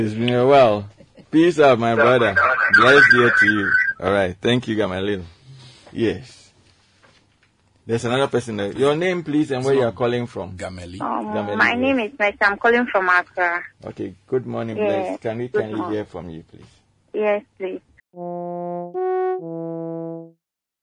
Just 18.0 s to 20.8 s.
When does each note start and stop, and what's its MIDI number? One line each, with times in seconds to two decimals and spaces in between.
18.16 18.88 53
18.95 19.36 66
19.41 20.28 52